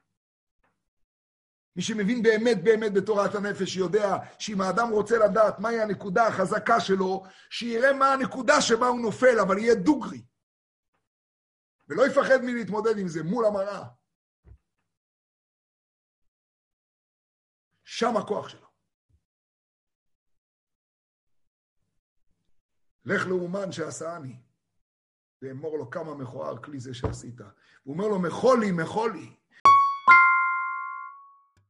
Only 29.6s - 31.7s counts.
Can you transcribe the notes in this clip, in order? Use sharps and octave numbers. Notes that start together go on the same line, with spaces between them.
C#6
C6 F6 C7